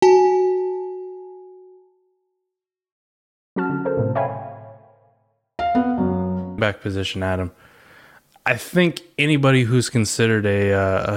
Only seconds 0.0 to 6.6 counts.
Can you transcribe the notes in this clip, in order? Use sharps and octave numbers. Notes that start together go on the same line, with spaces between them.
F#4 G#5 A5
F#3 C#4 F#4 A5 F6
D3
A4 A#4 C5
A2 C3
C#5 E5 F5 G5 G#5 B5
F5
B3
F#2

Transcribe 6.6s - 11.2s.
back position, Adam. I think anybody who's considered a uh,